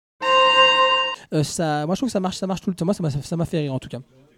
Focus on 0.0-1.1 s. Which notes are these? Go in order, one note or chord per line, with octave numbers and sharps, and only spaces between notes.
C5 A#5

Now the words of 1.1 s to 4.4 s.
euh, moi je trouve que ça marche, ça marche tout le temps. Moi, ça m'a- fait rire en tout cas.